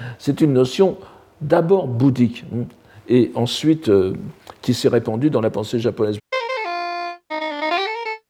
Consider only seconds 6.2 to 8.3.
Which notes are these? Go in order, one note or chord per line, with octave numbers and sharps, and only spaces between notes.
C5
A#4
C5
A4
F4
D#4
D#4
D4
D#4
F4
G4
A4
A#4
A4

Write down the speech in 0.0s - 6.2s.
C'est une notion d'abord bouddhique hein, et ensuite qui s'est répandue dans la pensée japonaise.